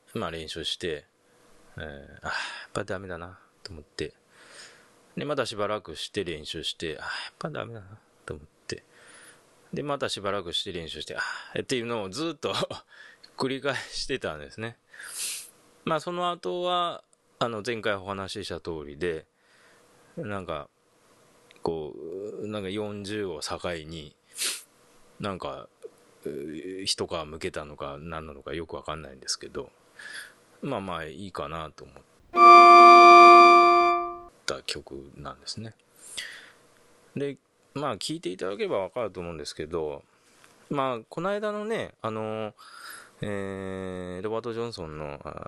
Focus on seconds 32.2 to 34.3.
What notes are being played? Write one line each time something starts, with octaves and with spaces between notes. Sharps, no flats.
F4 D6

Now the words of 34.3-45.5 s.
た曲なんですね。で、まあ聞いていただければわかると思うんですけど、まあ、この間のね、あの、えー、ロバート・ジョンソンの